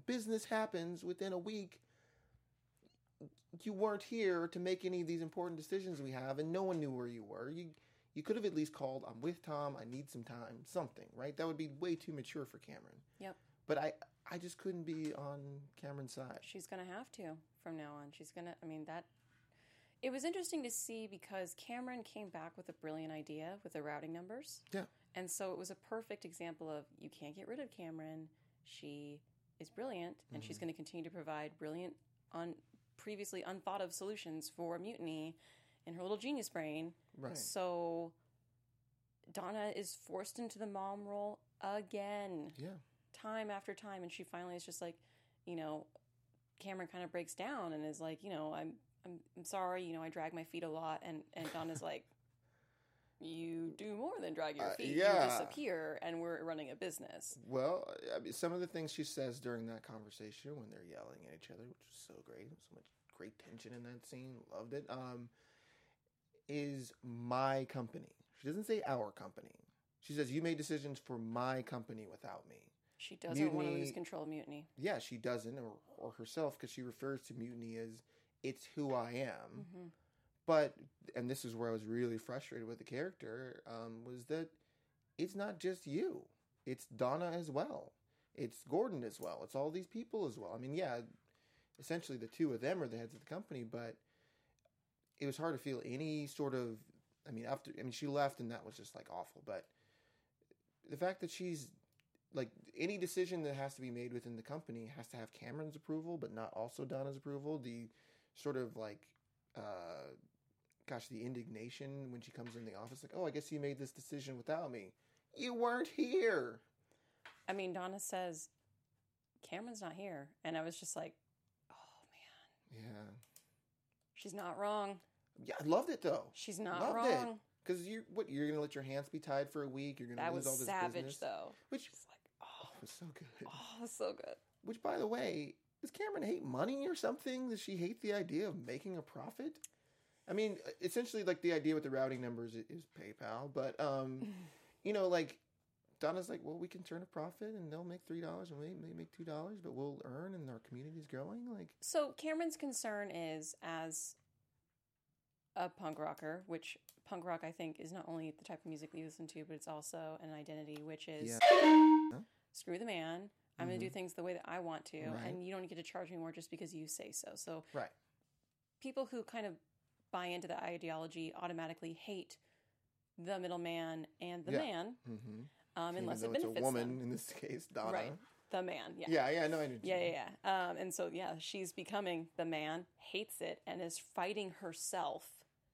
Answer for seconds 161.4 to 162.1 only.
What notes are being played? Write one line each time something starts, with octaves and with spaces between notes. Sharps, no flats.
F5
D5
F#4
D#5
D#4